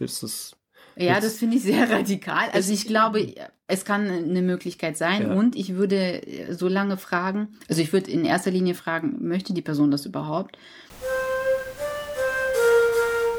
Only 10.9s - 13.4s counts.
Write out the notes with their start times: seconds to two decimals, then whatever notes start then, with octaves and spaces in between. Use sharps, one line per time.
11.02 C5
11.79 D5
12.16 C5
12.55 A#4
12.94 A#4